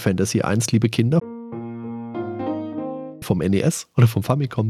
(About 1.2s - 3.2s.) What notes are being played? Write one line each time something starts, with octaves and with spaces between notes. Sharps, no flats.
A#3
A#2
A#3
G#2 F4
C4
A#3 D#4
D#4
D#3 C4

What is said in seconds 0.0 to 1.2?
Fantasy I, liebe Kinder,